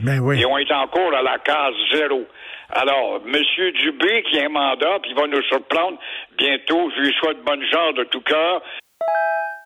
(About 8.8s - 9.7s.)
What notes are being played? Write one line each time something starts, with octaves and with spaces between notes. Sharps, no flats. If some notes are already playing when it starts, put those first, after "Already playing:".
E5
G#5
G6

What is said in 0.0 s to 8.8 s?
Ben oui. Et on est encore à la case zéro. Alors, M. Dubé, qui a un mandat, puis il va nous surprendre bientôt, je lui souhaite bonne chance de tout cœur,